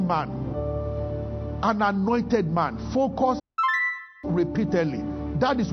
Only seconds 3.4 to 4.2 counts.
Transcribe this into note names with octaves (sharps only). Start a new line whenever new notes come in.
E6
C6
A6
B6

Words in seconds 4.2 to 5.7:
repeatedly. That is